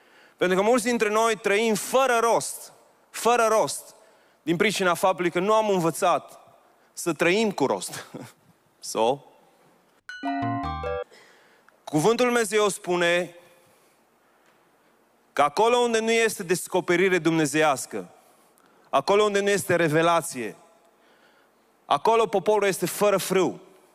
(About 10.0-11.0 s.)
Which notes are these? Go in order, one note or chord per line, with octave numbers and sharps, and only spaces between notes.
F#6
C#4 F5 A#5
A#2 C6
D#2 G5 D6
B4 D5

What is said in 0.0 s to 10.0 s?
Pentru că mulți dintre noi trăim fără rost fără rost, din pricina faptului că nu am învățat să trăim cu rost. so,